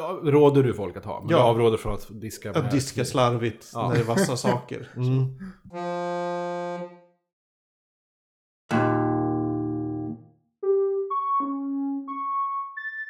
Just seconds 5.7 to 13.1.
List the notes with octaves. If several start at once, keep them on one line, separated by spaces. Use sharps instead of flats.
F3
D#2 A#2
G4
C#6
C#4
C#6
A6